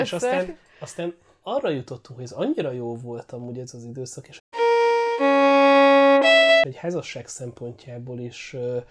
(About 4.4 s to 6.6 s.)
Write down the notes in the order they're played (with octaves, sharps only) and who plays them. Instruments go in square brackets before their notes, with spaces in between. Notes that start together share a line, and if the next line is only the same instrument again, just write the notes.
[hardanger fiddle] A#4
C#4
E5